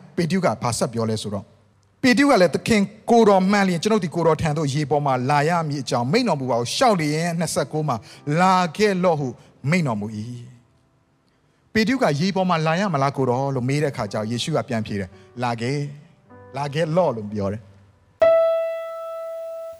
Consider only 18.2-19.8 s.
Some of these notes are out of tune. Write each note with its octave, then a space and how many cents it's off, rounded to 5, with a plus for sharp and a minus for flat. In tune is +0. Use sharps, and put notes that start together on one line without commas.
E5 -5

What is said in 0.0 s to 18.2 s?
ပေတျုကဘာဆက်ပြောလဲဆိုတော့ပေတျုကလည်းသခင်ကိုတော်မှန်လျင်ကျွန်ုပ်ဒီကိုတော်ထံသို့ရေပေါ်မှာလာရမည်အကြောင်းမိန့်တော်မူပါကိုရှောက်လျင် 29မှာ လာခဲ့လော့ဟုမိန့်တော်မူ၏ပေတျုကရေပေါ်မှာလာရမလားကိုတော်လို့မေးတဲ့အခါကျယေရှုကပြန်ဖြေတယ်လာခဲ့လာခဲ့လော့လို့ပြောတယ်